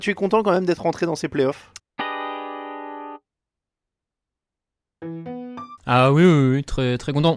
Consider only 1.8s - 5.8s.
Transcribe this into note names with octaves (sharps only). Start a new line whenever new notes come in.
D4 G4 G#4 B4 D#5
E3
B3
D6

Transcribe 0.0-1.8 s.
Tu es content quand même d'être rentré dans ces playoffs?